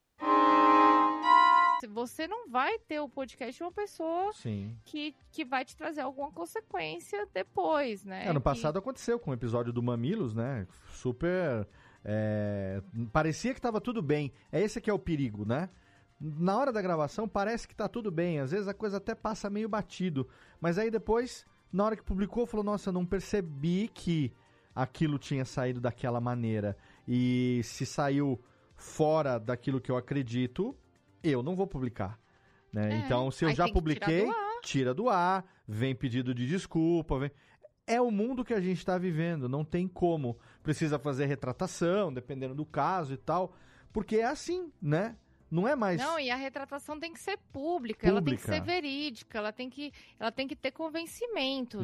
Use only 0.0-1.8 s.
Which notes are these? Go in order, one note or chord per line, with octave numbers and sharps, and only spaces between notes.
C4 D4 D#4 G#4
F4 B5